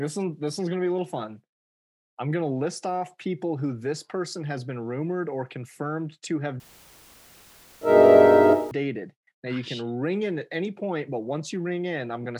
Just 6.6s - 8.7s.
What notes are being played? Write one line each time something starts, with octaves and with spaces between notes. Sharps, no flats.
G2 B2 G#3 D#4 A#4 E5